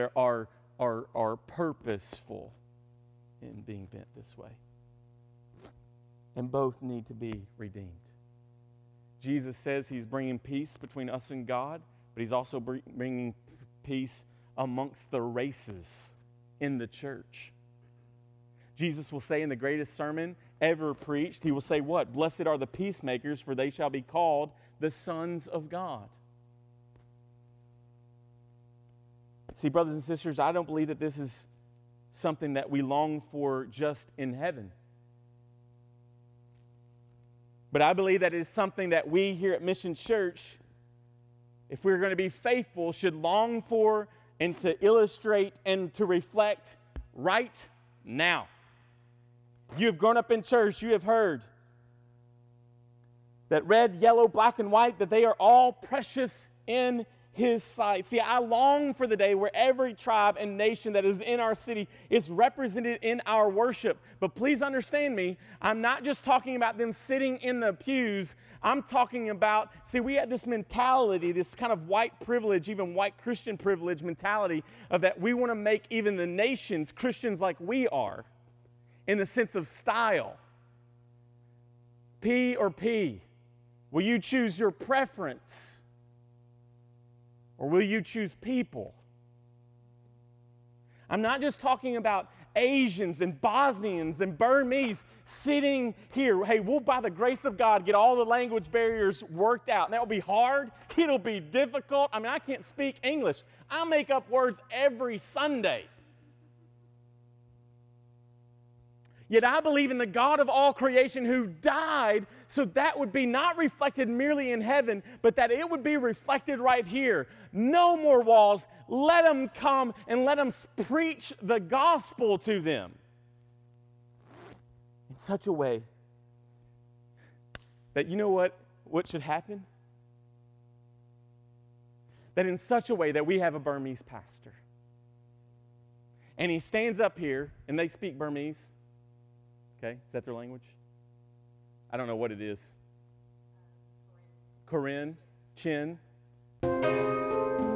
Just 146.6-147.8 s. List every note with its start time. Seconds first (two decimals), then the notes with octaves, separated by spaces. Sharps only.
146.63 C3 F4 C5
146.82 C#3 D#4 D#5
147.31 A4 C5
147.59 A3 C4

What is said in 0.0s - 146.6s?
are, are, are, are purposeful in being bent this way. And both need to be redeemed. Jesus says he's bringing peace between us and God, but he's also bringing peace amongst the races in the church. Jesus will say in the greatest sermon ever preached, He will say, What? Blessed are the peacemakers, for they shall be called the sons of God. See, brothers and sisters, I don't believe that this is something that we long for just in heaven. But I believe that it is something that we here at Mission Church, if we're going to be faithful, should long for and to illustrate and to reflect right now. You have grown up in church, you have heard that red, yellow, black, and white, that they are all precious in his sight. See, I long for the day where every tribe and nation that is in our city is represented in our worship. But please understand me, I'm not just talking about them sitting in the pews. I'm talking about, see, we had this mentality, this kind of white privilege, even white Christian privilege mentality of that we want to make even the nations Christians like we are in the sense of style. P or P? Will you choose your preference? Or will you choose people? I'm not just talking about Asians and Bosnians and Burmese sitting here. Hey, we'll, by the grace of God, get all the language barriers worked out. And that will be hard. It'll be difficult. I mean, I can't speak English. I make up words every Sunday. Yet I believe in the God of all creation who died so that would be not reflected merely in heaven, but that it would be reflected right here. No more walls. Let them come and let them preach the gospel to them in such a way that you know what what should happen? That in such a way that we have a Burmese pastor. And he stands up here and they speak Burmese Okay? Is that their language? I don't know what it is. Karen, Chin.